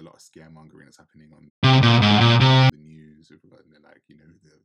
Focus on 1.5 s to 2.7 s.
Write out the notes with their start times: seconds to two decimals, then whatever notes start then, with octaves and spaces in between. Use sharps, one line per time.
1.64 C3
1.82 A#2
2.01 G#2
2.20 A#2
2.41 C3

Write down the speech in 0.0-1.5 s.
a lot of scaremongering that's happening on